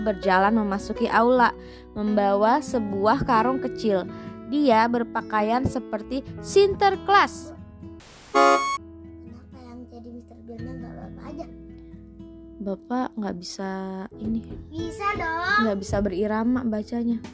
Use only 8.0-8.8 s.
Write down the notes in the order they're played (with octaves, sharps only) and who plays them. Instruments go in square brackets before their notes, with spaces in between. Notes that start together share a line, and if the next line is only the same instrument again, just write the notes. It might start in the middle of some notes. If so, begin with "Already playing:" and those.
[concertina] C#4 F4 G#4 C#6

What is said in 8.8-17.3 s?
Kenapa yang jadi Mr. Billnya nggak bapak aja? Bapak nggak bisa ini, Bisa dong. nggak bisa berirama bacanya.